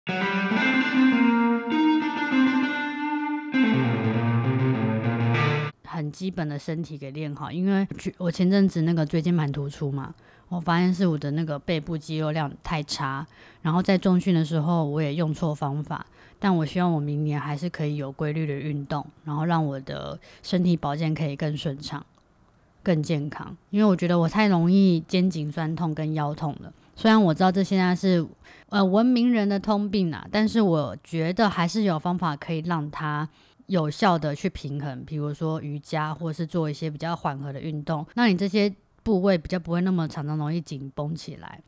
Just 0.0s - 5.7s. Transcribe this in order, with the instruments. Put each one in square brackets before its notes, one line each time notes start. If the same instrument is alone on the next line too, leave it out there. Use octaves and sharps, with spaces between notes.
[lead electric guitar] F#3
G3
A3
D4
C4
C4
D4
C4
A#3
D#4
D4
D4
C4
D4
D4
C4
A3
C3
A#2
A2
A2
A#2
C3
C3
A2
A#2
A#2
D3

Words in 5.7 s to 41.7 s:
很基本的身体给练好，因为我前阵子那个椎间盘突出嘛，我发现是我的那个背部肌肉量太差。然后在重训的时候我也用错方法，但我希望我明年还是可以有规律的运动，然后让我的身体保健可以更顺畅、更健康。因为我觉得我太容易肩颈酸痛跟腰痛了。虽然我知道这现在是呃文明人的通病啊，但是我觉得还是有方法可以让它有效的去平衡，比如说瑜伽，或是做一些比较缓和的运动，那你这些部位比较不会那么常常容易紧绷起来。